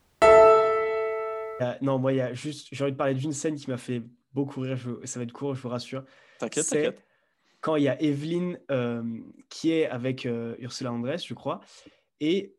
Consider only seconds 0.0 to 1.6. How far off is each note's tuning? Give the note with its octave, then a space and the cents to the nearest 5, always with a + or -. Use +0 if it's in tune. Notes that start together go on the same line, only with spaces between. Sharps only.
A4 +0 E5 +0